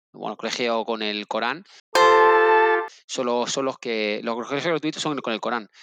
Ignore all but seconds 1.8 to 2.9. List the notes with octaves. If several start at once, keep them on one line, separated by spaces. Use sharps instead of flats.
F4 G4 A4 C5 A5